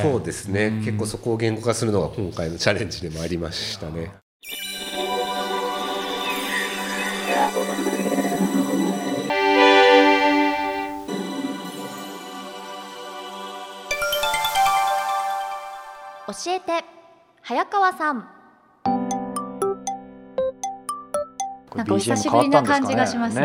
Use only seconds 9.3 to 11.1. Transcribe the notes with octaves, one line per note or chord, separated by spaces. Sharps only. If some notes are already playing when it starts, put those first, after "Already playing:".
Already playing: D4 G4
B4 D5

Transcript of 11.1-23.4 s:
教えて早川さんなんかお久しぶりな感じがしますね。